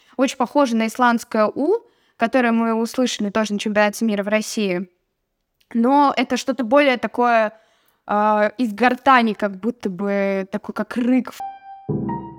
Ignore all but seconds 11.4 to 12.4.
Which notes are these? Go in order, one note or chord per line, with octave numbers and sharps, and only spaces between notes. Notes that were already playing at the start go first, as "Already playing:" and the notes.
Already playing: G5
D2 C3 E3 G3
A#5